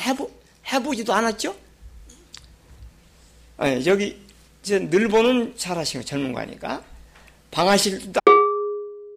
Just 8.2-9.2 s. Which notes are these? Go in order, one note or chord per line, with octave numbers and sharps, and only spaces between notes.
G#4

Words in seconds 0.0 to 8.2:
해보, 해보지도 않았죠? 아니, 여기 늘 보는 잘하시고 전문가니까 방아실도